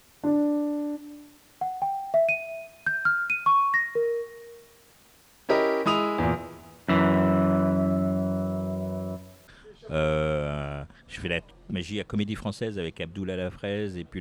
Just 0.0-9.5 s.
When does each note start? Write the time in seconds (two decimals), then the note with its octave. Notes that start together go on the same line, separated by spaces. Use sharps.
0.24 D4
1.61 F#5
1.82 G5
2.14 E5
2.29 D#7
2.86 G6
3.05 F6
3.30 D#7
3.46 C#6
3.74 A#6
3.95 A#4
5.49 C#4 E4 G4 A#4 D#5
5.86 G#3 E4 D#6 F7
6.18 E2 A#2
6.89 F#2 E3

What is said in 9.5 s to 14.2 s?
euh, fait de la magie à Comédie Française avec Abdoul à la fraise, et puis